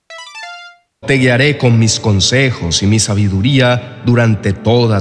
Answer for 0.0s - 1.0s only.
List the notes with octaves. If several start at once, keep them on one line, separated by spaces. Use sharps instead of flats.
E5
B5
D6
A5
F5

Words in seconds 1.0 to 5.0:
te guiaré con mis consejos y mi sabiduría durante toda